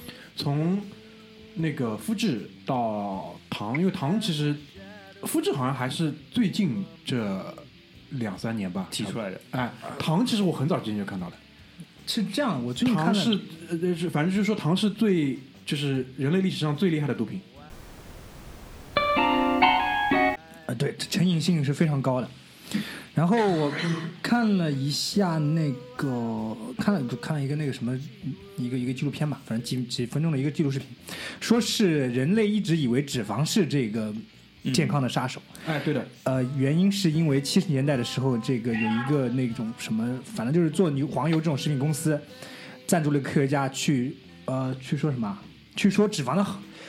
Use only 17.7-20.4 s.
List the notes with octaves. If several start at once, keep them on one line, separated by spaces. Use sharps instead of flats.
D5
C4 D4 F4 A5 A#5
F#5 A5 A#5 C6
G#5
C#4 F#4 D#5 F#5